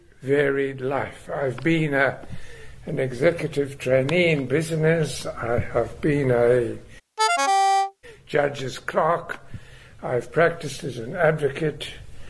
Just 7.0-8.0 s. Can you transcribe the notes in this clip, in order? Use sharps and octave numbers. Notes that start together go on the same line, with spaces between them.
A4
F5
C#4
G4